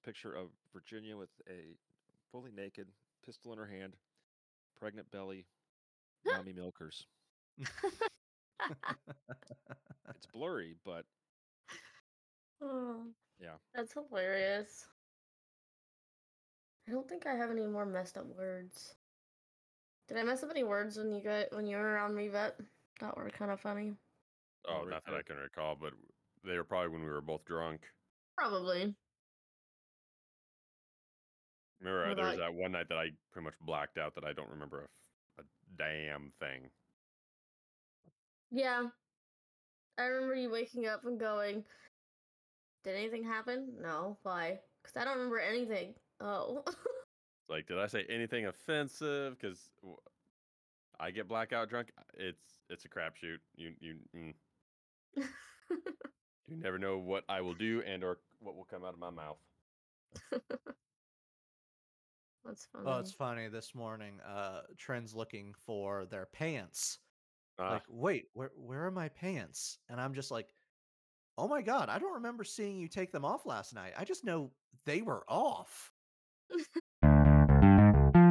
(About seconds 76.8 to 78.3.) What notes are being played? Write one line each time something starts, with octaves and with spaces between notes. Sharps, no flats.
D2
D2
C#2
G2
G#2
C#2
F3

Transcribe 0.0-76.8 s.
picture of Virginia with a fully naked pistol in her hand, pregnant belly, mommy milkers. It's blurry, but Oh, Yeah. That's hilarious. I don't think I have any more messed up words. Did I mess up any words when you got when you were around me, Vet? That were kind of funny. oh, I'll not that I can recall, but they were probably when we were both drunk. Probably. Remember, What there was about- that one night that I pretty much blacked out that I don't remember a, f- a damn thing. Yeah. I remember you waking up and going, Did anything happen? No. Why? Because I don't remember anything. Oh. Like, did I say anything offensive? Because I get blackout drunk. It's it's a crapshoot. You you mm, you never know what I will do and or what will come out of my mouth. That's funny. Oh, it's funny. This morning, uh, Trent's looking for their pants. Ah, Like, wait, where where are my pants? And I'm just like, oh my god, I don't remember seeing you take them off last night. I just know they were off.